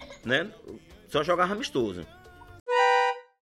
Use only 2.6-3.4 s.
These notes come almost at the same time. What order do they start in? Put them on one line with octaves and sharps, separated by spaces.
B4 A#5 B5 G5